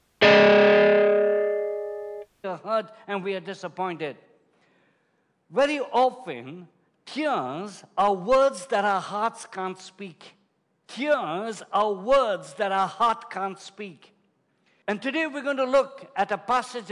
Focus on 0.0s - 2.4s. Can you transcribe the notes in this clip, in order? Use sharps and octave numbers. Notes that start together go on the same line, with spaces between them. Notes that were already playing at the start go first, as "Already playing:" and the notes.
G#4 D5 D#5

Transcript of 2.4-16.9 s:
are hurt and we are disappointed. Very often, tears are words that our hearts can't speak. Tears are words that our heart can't speak. And today we're going to look at a passage